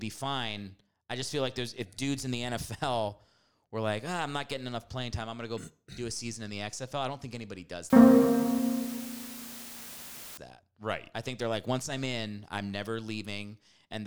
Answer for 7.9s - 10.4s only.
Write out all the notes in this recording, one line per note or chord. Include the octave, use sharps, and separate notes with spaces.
A#3 C4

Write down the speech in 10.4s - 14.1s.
that. Right. I think they're like, once I'm in, I'm never leaving, and